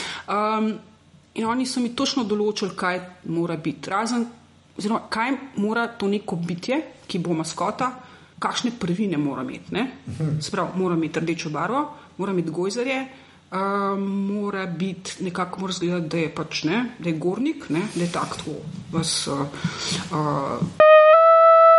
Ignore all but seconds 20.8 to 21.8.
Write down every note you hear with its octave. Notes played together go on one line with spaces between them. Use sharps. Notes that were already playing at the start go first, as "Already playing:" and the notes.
Already playing: D#5
E5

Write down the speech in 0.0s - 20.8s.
Um, in oni so mi točno določili, kaj mora biti. Razen, oziroma, kaj mora to neko bitje, ki bo maskota, kakšne prvine mora imeti. ne. Se pravi, mora imeti rdečo barvo, mora imeti gojzarje, Uh, mora biti nekako, mora zgledati, da je pač ne, da je gornik, ne, da je tako vas uh, uh,